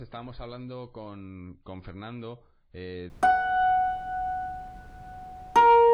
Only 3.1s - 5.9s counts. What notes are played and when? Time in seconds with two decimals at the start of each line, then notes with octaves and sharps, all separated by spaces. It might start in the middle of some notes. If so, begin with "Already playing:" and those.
3.23 F#5
5.56 A#4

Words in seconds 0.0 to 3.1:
estábamos hablando con, con Fernando eh,